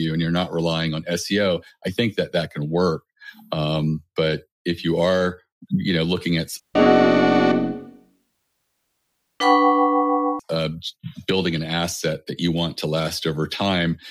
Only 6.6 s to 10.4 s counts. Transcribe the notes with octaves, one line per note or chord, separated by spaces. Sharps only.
F#1 B3 D4 F#4 G#4 D#5
D4 B4 F#5 G5 B5 C#6